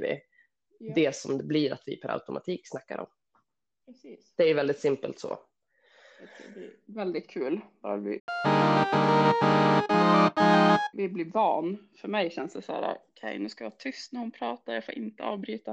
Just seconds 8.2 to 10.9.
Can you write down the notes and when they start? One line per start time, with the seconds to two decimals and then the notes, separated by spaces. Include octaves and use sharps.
8.28 F5
8.44 D3 G3 A#3 D#4 G#4
8.61 F4
8.76 G4
8.92 D3 G3 A#3 D#4 G#4
9.03 G#4
9.08 A#4
9.25 A#4
9.41 D3 G3 A#3 D#4 G#4
9.89 F3 G#3 D#4 G#4
10.01 C5
10.14 D5
10.37 F3 G#3 D#4 G#5
10.53 G5
10.70 G#5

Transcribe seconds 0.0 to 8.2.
vi. Ja, Det som det blir att vi per automatik snackar om. precis. Det är väldigt simpelt så. Det blir väldigt kul. Bara vi,